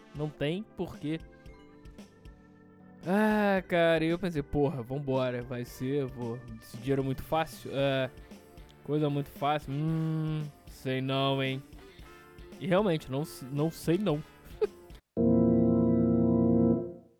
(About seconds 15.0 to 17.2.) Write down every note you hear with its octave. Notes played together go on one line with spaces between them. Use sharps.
E2 A#2 F3 A#3 C4 E4